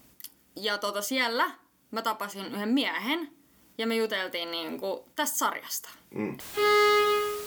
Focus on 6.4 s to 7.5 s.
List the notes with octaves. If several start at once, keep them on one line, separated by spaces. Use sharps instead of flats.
G#4